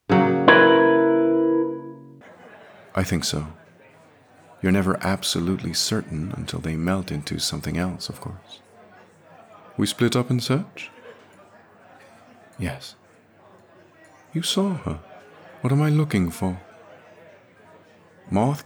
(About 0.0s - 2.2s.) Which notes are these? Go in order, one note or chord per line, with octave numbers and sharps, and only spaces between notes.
C#3 F#3 A#3
E4 A#4 B4